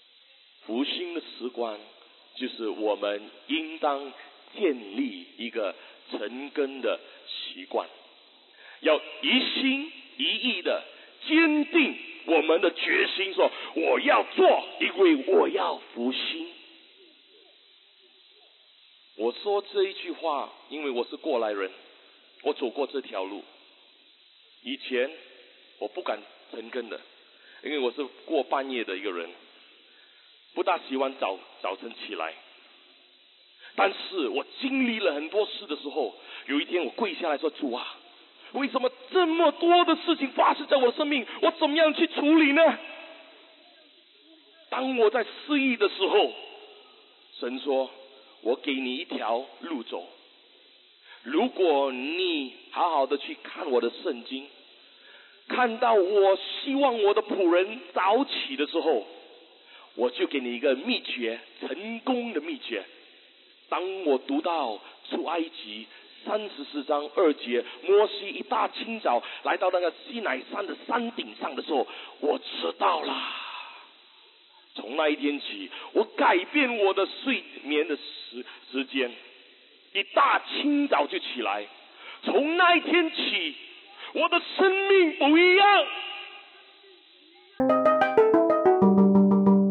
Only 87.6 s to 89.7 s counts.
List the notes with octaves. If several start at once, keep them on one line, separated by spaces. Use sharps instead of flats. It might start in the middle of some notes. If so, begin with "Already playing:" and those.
Already playing: C4
D#5
D#5
G5
A4
E4
D#5
F#4
G3
G3
G3
G3
G3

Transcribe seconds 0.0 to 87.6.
福星的时光，就是我们应当建立一个成根的习惯，要一心一意的坚定我们的决心，说我要做，因为我要福星。我说这一句话，因为我是过来人，我走过这条路。以前我不敢成根的，因为我是过半夜的一个人，不大喜欢早早晨起来。但是我经历了很多事的时候，有一天我跪下来说：“主啊，为什么这么多的事情发生在我的生命？我怎么样去处理呢？”当我在失意的时候，神说。我给你一条路走。如果你好好的去看我的圣经，看到我希望我的仆人早起的时候，我就给你一个秘诀，成功的秘诀。当我读到出埃及三十四章二节，摩西一大清早来到那个西乃山的山顶上的时候，我知道了。从那一天起，我改变我的睡眠的时时间，一大清早就起来。从那一天起，我的生命不一样。